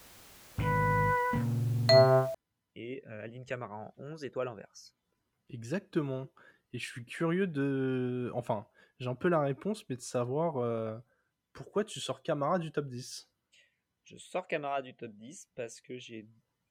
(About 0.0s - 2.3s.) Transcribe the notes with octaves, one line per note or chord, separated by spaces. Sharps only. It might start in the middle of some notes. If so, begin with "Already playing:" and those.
G#1 B2 D3 B4
A#2 C#3 A#3
C3 E5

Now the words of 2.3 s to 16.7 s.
et Alvin Kamara en 11 et toi l'inverse. Exactement. Et je suis curieux de. Enfin, j'ai un peu la réponse, mais de savoir pourquoi tu sors Camara du top 10. Je sors Camara du top 10 parce que j'ai